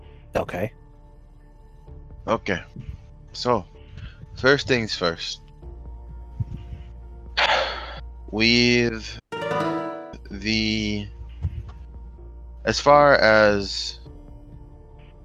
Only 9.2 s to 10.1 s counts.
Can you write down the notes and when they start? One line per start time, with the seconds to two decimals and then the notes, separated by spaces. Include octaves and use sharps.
9.32 A#4
9.41 D5
9.51 B3
9.60 E4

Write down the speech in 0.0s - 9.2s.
okay. Okay. So, first things first. With